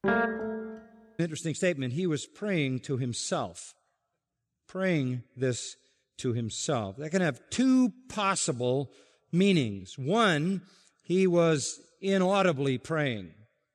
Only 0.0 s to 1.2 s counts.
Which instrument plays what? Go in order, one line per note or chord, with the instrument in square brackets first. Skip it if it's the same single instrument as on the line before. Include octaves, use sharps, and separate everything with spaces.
[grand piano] G3
[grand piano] A3 [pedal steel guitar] A#3
[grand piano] A3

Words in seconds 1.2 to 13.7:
interesting statement. He was praying to himself. Praying this to himself. That can have two possible meanings. One, he was inaudibly praying.